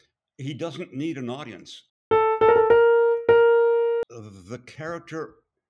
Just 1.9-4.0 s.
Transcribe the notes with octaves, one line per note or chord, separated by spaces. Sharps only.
A4
A4
A#4
A4
A#4
A#4